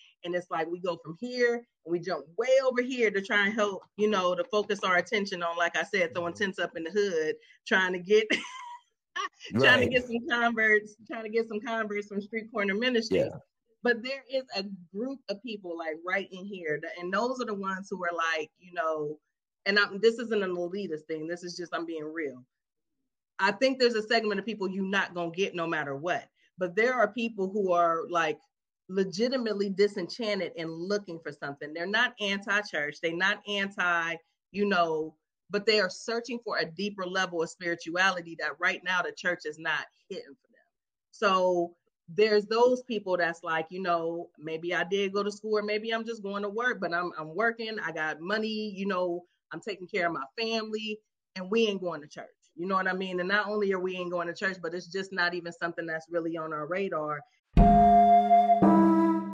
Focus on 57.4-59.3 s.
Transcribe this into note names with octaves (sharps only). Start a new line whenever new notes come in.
G#3 F5
G3 D#4 E4